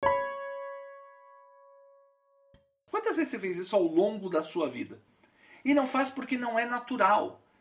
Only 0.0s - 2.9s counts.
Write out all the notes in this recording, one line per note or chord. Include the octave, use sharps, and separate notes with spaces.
C#5 B5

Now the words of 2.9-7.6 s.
Quantas vezes você fez isso ao longo da sua vida? E não faz porque não é natural.